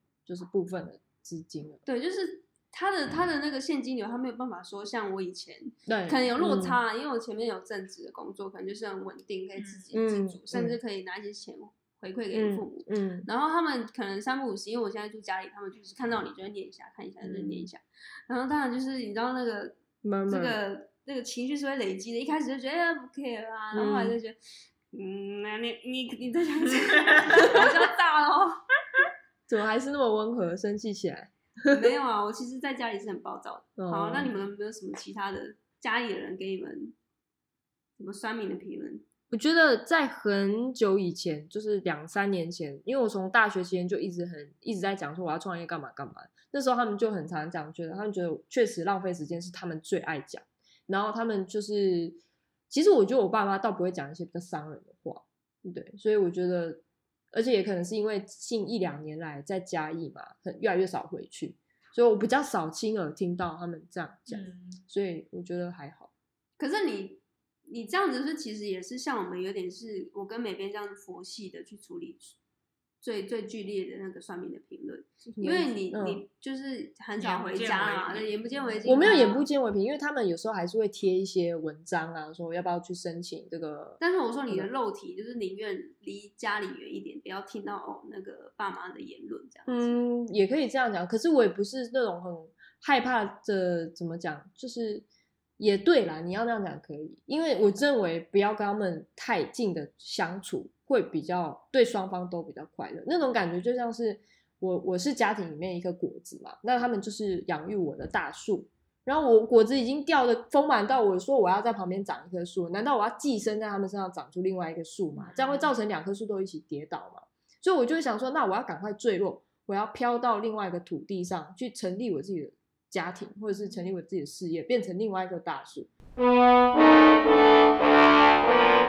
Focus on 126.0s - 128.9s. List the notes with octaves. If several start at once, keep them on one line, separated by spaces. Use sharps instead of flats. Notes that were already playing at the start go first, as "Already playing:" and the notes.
B3
A#2 C#3 A3 D#4
E3 A3 B3 D4 A4
D2
D2 A#2 F3 A#3 B3 B4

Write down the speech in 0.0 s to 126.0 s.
就是部分的资金了。对，就是他的他的那个现金流，他没有办法说像我以前对，可能有落嗯差，啊因为我前面有正职的工作，可能就是很稳定，可以自给自足，嗯甚至可以拿一些钱回馈给父母。嗯然后他们可能三不五时，因为我现在住家里，他们就是看到你就会念一下，看一下就念一下。然后当然就是你知道那个 这个这个情绪是会累积的，一开始就觉得哎不 care 啊，然后后来就觉得 嗯，那你你你在想什么？我就要炸了！怎么还是那么温和，生气起来？没有啊，我其实在家里是很暴躁的。哦好，那你们有没有什么其他的家里的人给你们什么酸民的评论？我觉得在很久以前，就是两三年前，因为我从大学期间就一直很一直在讲说我要创业干嘛干嘛。那时候他们就很常讲，觉得他们觉得确实浪费时间是他们最爱讲。然后他们就是，其实我觉得我爸妈倒不会讲一些比较伤人的话，对，所以我觉得，而且也可能是因为近一两年来在嘉义嘛，很越来越少回去，所以我比较少亲耳听到他们这样讲，嗯所以我觉得还好。可是你你这样子是其实也是像我们有点是我跟美编这样佛系的去处理最最剧烈的那个算命的评论，因为你、嗯你就是很少回家了嘛，对，眼不见为净。我没有眼不，见为凭，因为他们有时候还是会贴一些文章啊，说要不要去申请这个。但是我说你的肉体就是宁愿离家里远一点，不要听到哦那个爸妈的言论这样子。嗯，也可以这样讲，可是我也不是那种很害怕的，怎么讲，就是也对啦，你要那样讲可以，因为我认为不要跟他们太近的相处，会比较对双方都比较快乐。那种感觉就像是我我是家庭里面一颗果子嘛，那他们就是养育我的大树。然后我果子已经掉的丰满到我说我要在旁边长一棵树，难道我要寄生在他们身上长出另外一个树吗？这样会造成两棵树都一起跌倒嘛？所以我就会想说，那我要赶快坠落，我要飘到另外一个土地上去成立我自己的家庭，或者是成立我自己的事业，变成另外一个大树。